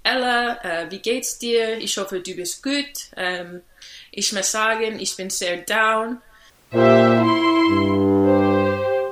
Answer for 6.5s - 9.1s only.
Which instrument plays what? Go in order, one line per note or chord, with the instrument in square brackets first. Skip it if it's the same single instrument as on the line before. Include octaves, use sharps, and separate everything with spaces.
[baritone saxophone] A#2 [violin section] G4 C5 E5
[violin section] E4 C6
[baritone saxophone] G2
[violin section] G4 C5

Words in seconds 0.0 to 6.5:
Ella, äh, wie geht's dir? Ich hoffe, du bist gut. Ähm, ich muss sagen, ich bin sehr down.